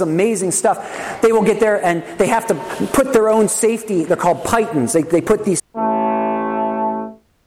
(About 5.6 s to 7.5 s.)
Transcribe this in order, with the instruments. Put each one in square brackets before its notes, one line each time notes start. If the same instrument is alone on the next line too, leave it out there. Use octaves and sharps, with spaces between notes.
[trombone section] A1 A3